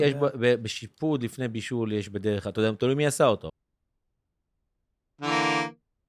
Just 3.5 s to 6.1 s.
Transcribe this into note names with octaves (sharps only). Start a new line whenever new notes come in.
D3 E3 A#3